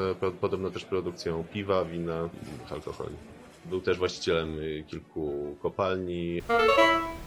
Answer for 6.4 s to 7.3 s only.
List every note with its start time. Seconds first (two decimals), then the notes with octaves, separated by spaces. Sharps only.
6.49 A#3
6.59 A4
6.68 C#5
6.77 E4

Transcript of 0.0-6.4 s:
e, podobno też produkcją piwa, wina, alkoholi. Był też właścicielem kilku kopalni,